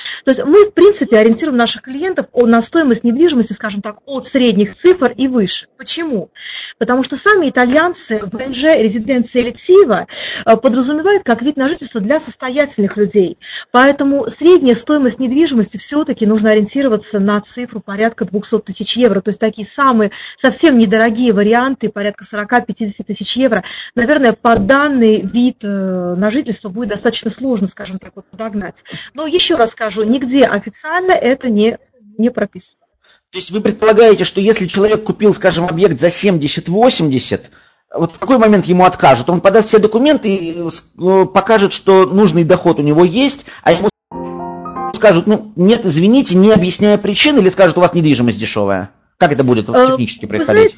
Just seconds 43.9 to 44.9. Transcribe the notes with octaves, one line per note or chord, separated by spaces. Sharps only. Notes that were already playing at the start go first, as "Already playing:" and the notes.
F2 F3 C4 G4 A#5
C6
F5 A#5
D#6
F3 A#3 G5 C6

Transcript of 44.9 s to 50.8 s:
скажут, ну, нет, извините, не объясняя причин, или скажут, у вас недвижимость дешевая? Как это будет э, технически происходить?